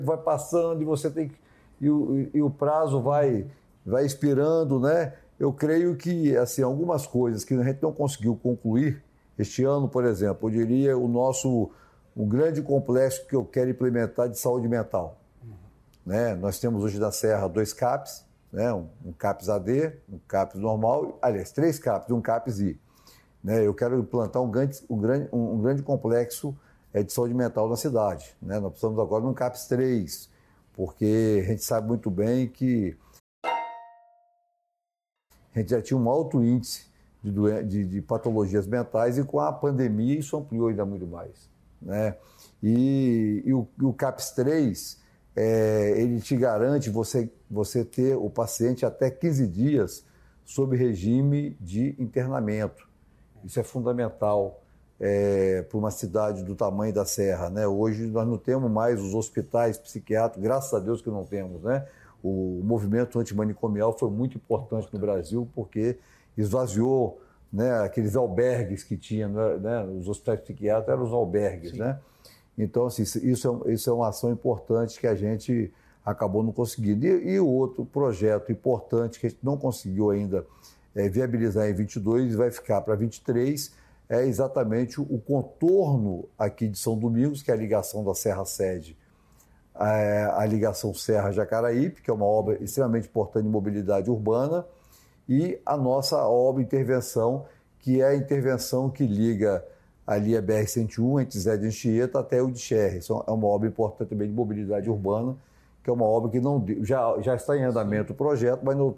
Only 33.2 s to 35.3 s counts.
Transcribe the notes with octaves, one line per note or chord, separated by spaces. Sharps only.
E5 F5 G5 A#5